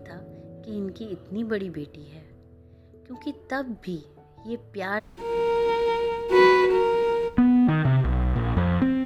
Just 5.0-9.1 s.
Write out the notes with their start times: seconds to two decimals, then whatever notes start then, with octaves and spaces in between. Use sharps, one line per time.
5.22 A#4
6.31 F#4 B4
6.72 A#4
7.38 B3
7.68 D#3
7.85 C3
8.04 B1
8.36 A#1
8.57 F2
8.82 C4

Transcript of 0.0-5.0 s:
था कि इनकी इतनी बड़ी बेटी है, क्योंकि तब भी ये प्यार